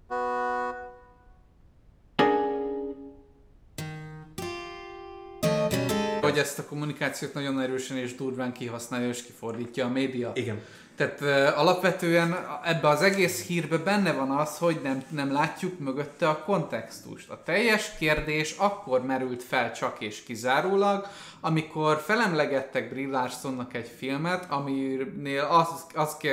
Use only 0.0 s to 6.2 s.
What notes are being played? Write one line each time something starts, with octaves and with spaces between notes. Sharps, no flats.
B3 F#4
C#4 D4 G#4 A#4 F#5 G#5
D#3
F4 G4
D#3 F3 A3 C#5 D#5
B2 G3 C#4 G4
G#3 D#4 G4 A4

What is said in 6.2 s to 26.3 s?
hogy ezt a kommunikációt nagyon erősen és durván kihasználja és kifordítja a média. Igen. Tehát uh, alapvetően ebbe az egész hírbe benne van az, hogy nem, nem látjuk mögötte a kontextust. A teljes kérdés akkor merült fel csak és kizárólag, amikor felemlegettek Brie Larsonnak egy filmet, aminél azt az